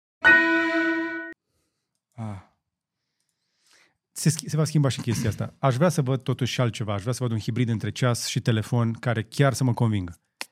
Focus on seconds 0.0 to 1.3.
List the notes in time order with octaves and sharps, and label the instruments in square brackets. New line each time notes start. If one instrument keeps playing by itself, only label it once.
[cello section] E4 [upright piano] F#6 A#6 D#7